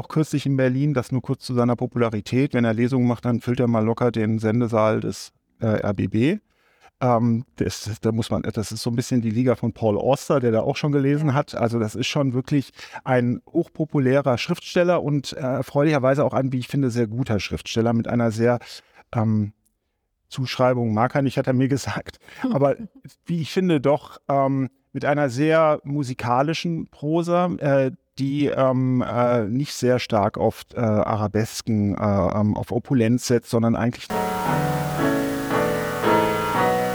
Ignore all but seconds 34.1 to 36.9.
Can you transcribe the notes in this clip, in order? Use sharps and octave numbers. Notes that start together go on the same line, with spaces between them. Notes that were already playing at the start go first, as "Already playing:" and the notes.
Already playing: G#2 F#3 A3
E2 D3 F#3 B3
B2 A3 C#4 E4
E2 B2 A3 D4
G#2 E3 A3
B2 F#3 B3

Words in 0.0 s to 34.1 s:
auch kürzlich in Berlin, das nur kurz zu seiner Popularität. Wenn er Lesungen macht, dann füllt er mal locker den Sendesaal des äh, RBB. Ähm, das, da muss man, das ist so ein bisschen die Liga von Paul Auster, der da auch schon gelesen hat. Also das ist schon wirklich ein hochpopulärer Schriftsteller und äh, erfreulicherweise auch ein, wie ich finde, sehr guter Schriftsteller mit einer sehr ähm, Zuschreibung mag er nicht, hat er mir gesagt. Aber wie ich finde, doch ähm, mit einer sehr musikalischen Prosa, äh, die ähm, äh, nicht sehr stark auf äh, Arabesken, äh, ähm, auf Opulenz setzt, sondern eigentlich